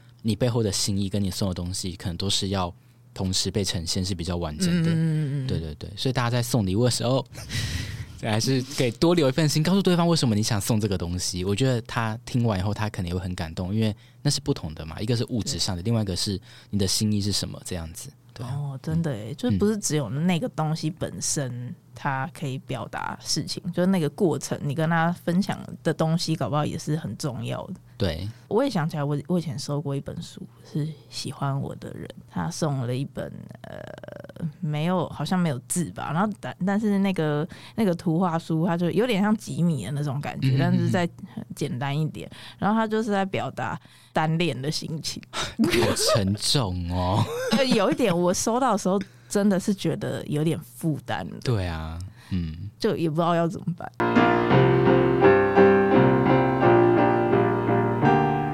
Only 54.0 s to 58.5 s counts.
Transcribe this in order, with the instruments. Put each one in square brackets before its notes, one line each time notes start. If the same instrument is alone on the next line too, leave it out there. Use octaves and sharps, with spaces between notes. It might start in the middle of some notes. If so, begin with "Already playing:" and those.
Already playing: [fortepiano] A#1 A#2 A#3 F4
A#1 A#2 A#3 F4
C2 C3 F3
C2 C3 F3
G2 G3 C4 G4
G2 G3 C4 G4
C2 A#2 G3 C4
C2 A#2 G3 C4
A#1 A#2 F3 D4 G4
A#1 A#2 F3 D4 G4
A#1 A#2 G3
A#1 A#2 G3
D2 D3 A#3 G4